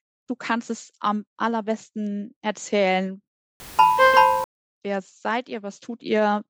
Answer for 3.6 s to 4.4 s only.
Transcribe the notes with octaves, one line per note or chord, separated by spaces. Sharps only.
A5 B5
C5
A5 B5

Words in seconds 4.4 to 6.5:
Wer seid ihr? Was tut ihr?